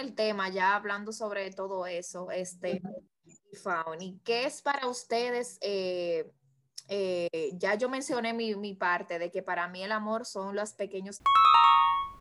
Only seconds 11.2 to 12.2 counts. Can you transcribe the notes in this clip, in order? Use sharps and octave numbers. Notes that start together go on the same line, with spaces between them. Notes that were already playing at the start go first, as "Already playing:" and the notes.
C#6
E6
D#6
A#5
C#6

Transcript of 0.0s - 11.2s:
el tema, ya hablando sobre todo eso, este, Fauni, ¿qué es para ustedes? Eh, eh, ya yo mencioné mi, mi, parte de que para mí el amor son los pequeños